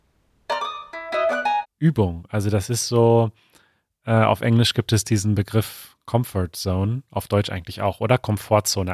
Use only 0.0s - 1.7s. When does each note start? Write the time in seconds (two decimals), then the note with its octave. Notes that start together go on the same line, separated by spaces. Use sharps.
0.50 D5 A#5 C6 F6
0.61 D6 D#6
0.93 E4
1.12 E4 F#4 D#5
1.29 B3 D5 F5 F#6
1.45 G#5 A#5